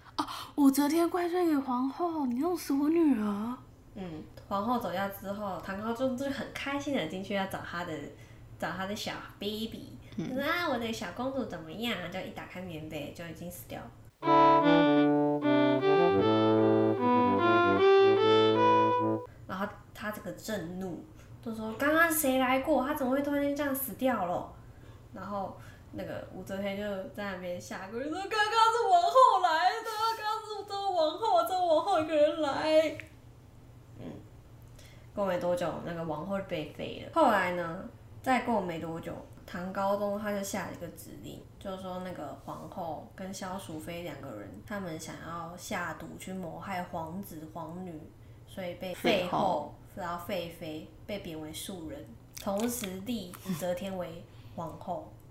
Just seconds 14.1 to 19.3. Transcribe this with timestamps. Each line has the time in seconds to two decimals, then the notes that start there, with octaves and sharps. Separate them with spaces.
14.23 D3 E4
14.63 E3 D4
14.83 D3
15.42 C3 D4
15.81 D3 G4
15.95 F3
16.08 G2
16.15 B2
16.20 A2 A4
16.60 G4
17.00 A2 B3
17.11 A2
17.20 G2
17.39 A2 F4
17.59 G2
17.79 G4
17.98 A2
18.18 A2 A4
18.57 B4
18.97 A2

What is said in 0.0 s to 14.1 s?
啊，武则天怪罪给皇后，你弄死我女儿。嗯，皇后走掉之后，唐高宗就很开心的进去要找他的 找他的小 baby，、就说啊我的小公主怎么样？就一打开棉被就已经死掉了。